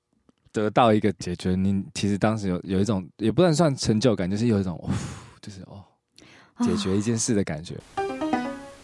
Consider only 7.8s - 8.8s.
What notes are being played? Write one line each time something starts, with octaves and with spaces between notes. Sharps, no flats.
G4
C4
D#4
B3
C#4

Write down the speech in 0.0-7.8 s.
得到一个解决，你其实当时有有一种也不能算成就感，就是有一种，就是哦，解决一件事的感觉。